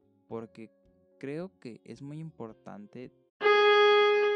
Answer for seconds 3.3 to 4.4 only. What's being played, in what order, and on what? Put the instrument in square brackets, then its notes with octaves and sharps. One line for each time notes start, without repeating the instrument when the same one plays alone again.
[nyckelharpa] G#4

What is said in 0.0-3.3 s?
Porque creo que es muy importante